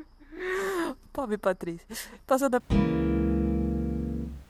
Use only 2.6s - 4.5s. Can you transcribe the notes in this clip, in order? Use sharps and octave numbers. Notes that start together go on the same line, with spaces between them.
C#2 C#3 E3 G#3 A#3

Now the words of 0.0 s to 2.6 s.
Pobre Patrícia. Passando